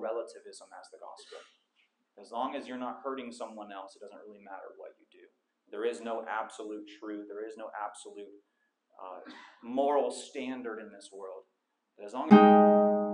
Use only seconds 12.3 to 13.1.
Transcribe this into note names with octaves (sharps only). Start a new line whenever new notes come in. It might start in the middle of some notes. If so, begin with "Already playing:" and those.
G#3 D#4 G5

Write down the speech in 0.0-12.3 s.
relativism as the gospel. As long as you're not hurting someone else, it doesn't really matter what you do. There is no absolute truth, there is no absolute uh, moral standard in this world. But as long